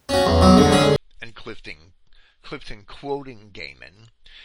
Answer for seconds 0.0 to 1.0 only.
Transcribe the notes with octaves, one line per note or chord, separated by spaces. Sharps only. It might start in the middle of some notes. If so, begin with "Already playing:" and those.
C#4 F#4
E2
B2 F#3
D3 G#3
C#4 G#4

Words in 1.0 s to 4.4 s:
and Clifton, Clifton quoting Gayman,